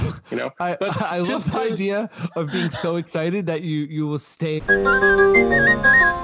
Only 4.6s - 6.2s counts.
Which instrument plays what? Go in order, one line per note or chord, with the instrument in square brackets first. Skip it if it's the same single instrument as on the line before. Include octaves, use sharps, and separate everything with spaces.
[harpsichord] G2 [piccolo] G#6
[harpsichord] C4 [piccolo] F6
[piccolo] G6
[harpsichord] G3 [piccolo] G#6
[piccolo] G6
[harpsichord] G4 [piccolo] G#6
[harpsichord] A#2 [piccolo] C7
[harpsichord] C#3 [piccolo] A#6
[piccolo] G#6
[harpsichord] G#3 [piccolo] A#6
[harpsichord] C4 [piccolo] G#6
[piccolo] A#6
[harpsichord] F4 [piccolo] G#6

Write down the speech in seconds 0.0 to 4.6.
You know. I, But I love the idea of being so excited that you you will stay